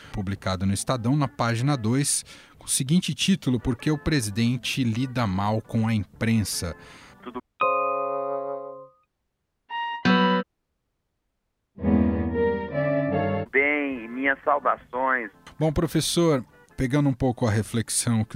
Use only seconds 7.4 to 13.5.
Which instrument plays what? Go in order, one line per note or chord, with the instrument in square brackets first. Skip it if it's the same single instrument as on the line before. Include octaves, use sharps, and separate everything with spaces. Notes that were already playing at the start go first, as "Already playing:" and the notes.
[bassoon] C#3 [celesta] C5 C6 [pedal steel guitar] D#6
[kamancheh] A#5
[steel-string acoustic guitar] F#3 [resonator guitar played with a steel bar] B3 [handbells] B4 E6 G6 [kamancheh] B5
[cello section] E2 G2 G#3 A#3 B3 C#4
G3 A#4
D3 C#4 D5 E5
G2 D#3 G3 A4 C#5 F5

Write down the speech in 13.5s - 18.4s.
bem, minhas saudações. Bom, professor, pegando um pouco a reflexão que